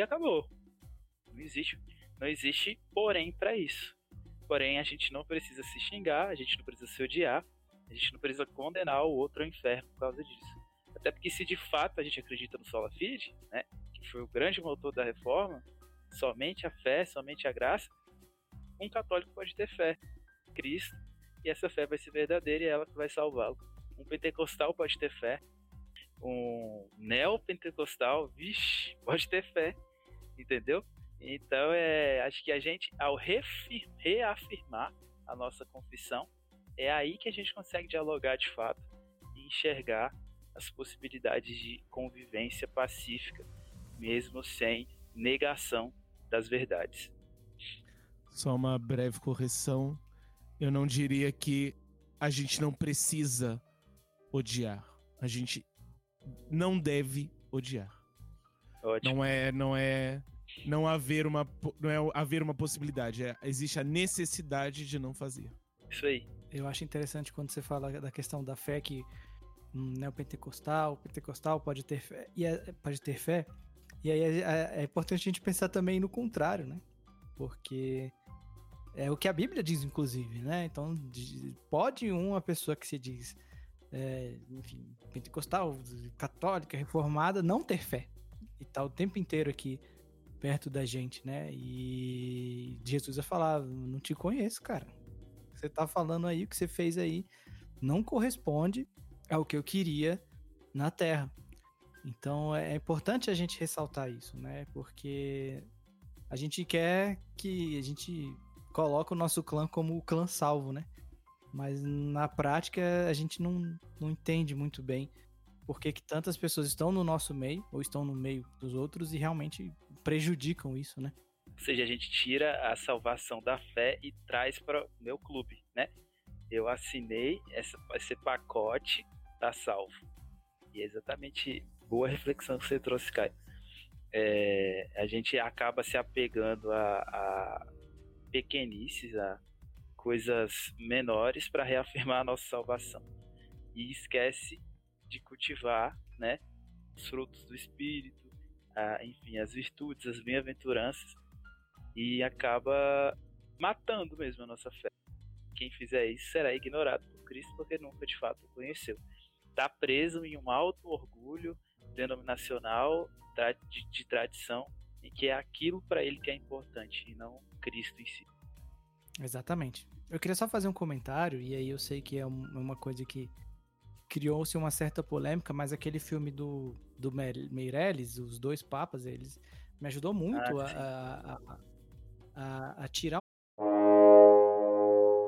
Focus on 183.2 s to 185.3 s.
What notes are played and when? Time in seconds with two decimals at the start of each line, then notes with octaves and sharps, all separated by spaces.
183.60 G#2
184.55 G#2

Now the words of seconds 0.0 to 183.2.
acabou. Não existe, não existe porém para isso. Porém, a gente não precisa se xingar, a gente não precisa se odiar, a gente não precisa condenar o outro ao inferno por causa disso. Até porque se de fato a gente acredita no sola fide, né, que foi o grande motor da reforma, somente a fé, somente a graça, um católico pode ter fé Cristo e essa fé vai ser verdadeira e é ela que vai salvá-lo. Um pentecostal pode ter fé, um neopentecostal, vixe, pode ter fé, entendeu? Então, é, acho que a gente, ao reafirmar a nossa confissão, é aí que a gente consegue dialogar de fato e enxergar as possibilidades de convivência pacífica, mesmo sem negação das verdades. Só uma breve correção. Eu não diria que a gente não precisa odiar. A gente não deve odiar. Ótimo. Não é, não é, não haver uma, não é haver uma possibilidade. É, existe a necessidade de não fazer. Isso aí. Eu acho interessante quando você fala da questão da fé que um neopentecostal, pentecostal pode ter fé, e é, pode ter fé. E aí é, é, é, importante a gente pensar também no contrário, né? Porque é o que a Bíblia diz, inclusive, né? Então, pode uma pessoa que se diz, é, enfim, pentecostal, católica, reformada, não ter fé. E tá o tempo inteiro aqui perto da gente, né? E Jesus vai falar: Não te conheço, cara. Você tá falando aí, o que você fez aí não corresponde ao que eu queria na Terra. Então é importante a gente ressaltar isso, né? Porque a gente quer que a gente coloque o nosso clã como o clã salvo, né? Mas na prática a gente não, não entende muito bem por que tantas pessoas estão no nosso meio ou estão no meio dos outros e realmente prejudicam isso, né? Ou seja, a gente tira a salvação da fé e traz para o meu clube, né? Eu assinei essa, esse pacote, tá salvo. E é exatamente boa reflexão que você trouxe, Caio. É, a gente acaba se apegando a, a pequenices, a coisas menores para reafirmar a nossa salvação. E esquece de cultivar né, os frutos do Espírito, a, enfim, as virtudes, as bem-aventuranças, e acaba matando mesmo a nossa fé. Quem fizer isso será ignorado por Cristo porque nunca de fato o conheceu está preso em um alto orgulho denominacional de, de tradição e que é aquilo para ele que é importante e não Cristo em si. Exatamente. Eu queria só fazer um comentário, e aí eu sei que é uma coisa que criou-se uma certa polêmica, mas aquele filme do, do Meirelles, Os Dois Papas, eles me ajudou muito ah, a, a, a, a, tirar